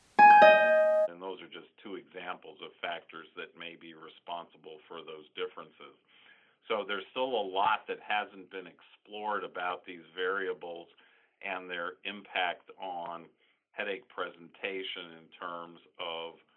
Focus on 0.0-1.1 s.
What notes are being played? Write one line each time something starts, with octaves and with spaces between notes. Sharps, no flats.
G#5
G6
D#5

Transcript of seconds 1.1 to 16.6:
And those are just two examples of factors that may be responsible for those differences. So there's still a lot that hasn't been explored about these variables and their impact on headache presentation in terms of